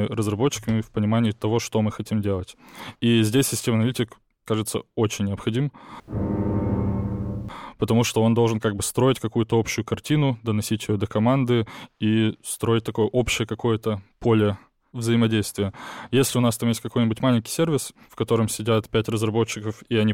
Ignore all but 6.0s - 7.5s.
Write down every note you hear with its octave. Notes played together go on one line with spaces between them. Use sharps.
G#1 E2 G2 A#2